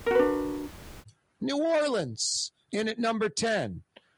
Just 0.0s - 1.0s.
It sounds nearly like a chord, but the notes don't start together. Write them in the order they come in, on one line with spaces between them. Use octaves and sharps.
A#4 F#4 B4 D4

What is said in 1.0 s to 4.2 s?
New Orleans in at number 10.